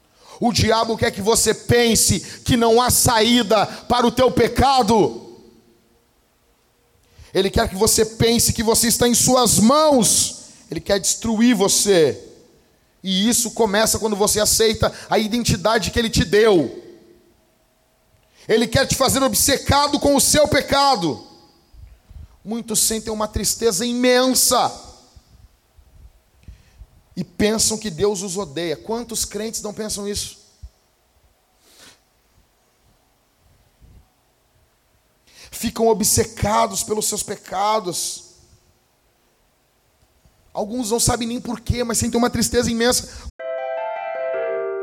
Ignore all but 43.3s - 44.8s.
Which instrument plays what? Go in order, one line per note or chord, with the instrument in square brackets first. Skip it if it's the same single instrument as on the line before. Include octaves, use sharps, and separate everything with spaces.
[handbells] C5 E5
E5 G5
F5 A5
E5 G5
C5 E5
G4 A#4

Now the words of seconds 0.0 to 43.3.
O diabo quer que você pense que não há saída para o teu pecado. Ele quer que você pense que você está em suas mãos. Ele quer destruir você. E isso começa quando você aceita a identidade que ele te deu. Ele quer te fazer obcecado com o seu pecado. Muitos sentem uma tristeza imensa e pensam que Deus os odeia. Quantos crentes não pensam isso? ficam obcecados pelos seus pecados. Alguns não sabem nem porquê, mas sentem uma tristeza imensa.